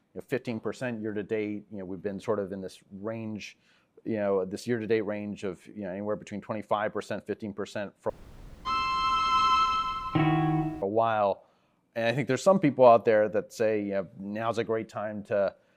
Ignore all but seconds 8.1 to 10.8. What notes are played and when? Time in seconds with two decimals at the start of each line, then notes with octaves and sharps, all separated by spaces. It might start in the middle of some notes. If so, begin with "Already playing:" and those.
8.66 C6 E6
10.15 D#3 E4 F#4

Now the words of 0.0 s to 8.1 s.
you know, 15% year to date. You know, we've been sort of in this range, you know, this year to date range of you know anywhere between 25%, 15% for